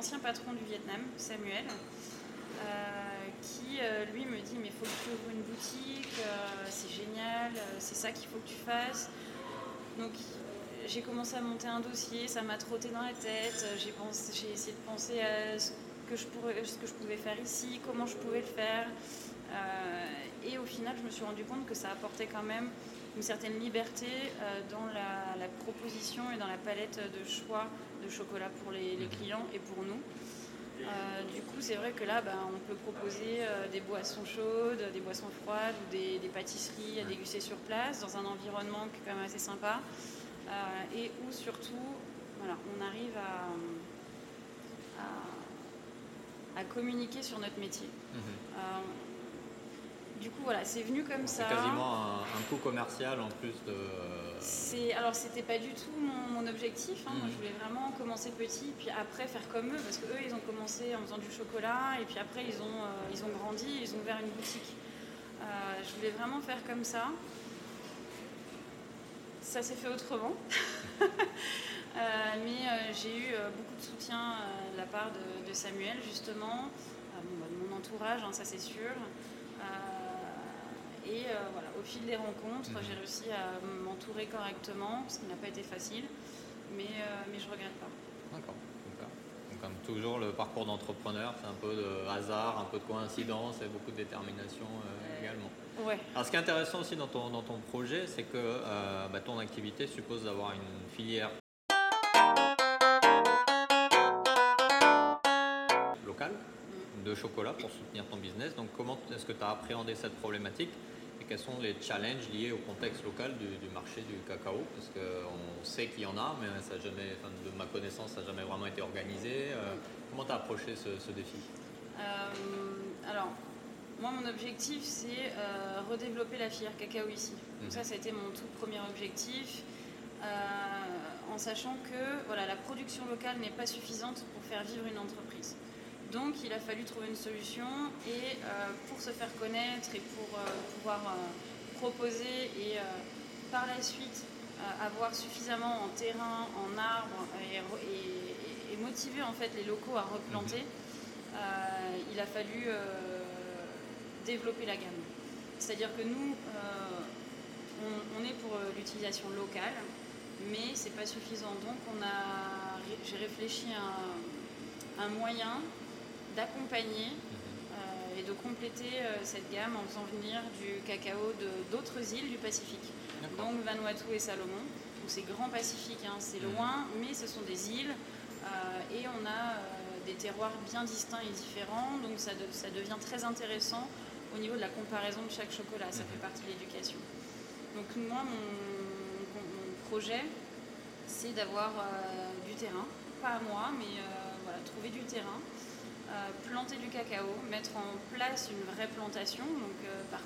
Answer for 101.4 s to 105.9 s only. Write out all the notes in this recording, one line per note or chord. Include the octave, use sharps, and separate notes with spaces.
G4
A4
G#4
D#3 G3 A#3 G4
C#4
C4
C4
D#3 G3 A#3 C#4
B3
C#4
C#4
B2 F#3 A3 C4
C4
B3
C4
C#4
B2 F#3 A3 D4
C#4
B2 F#3 A3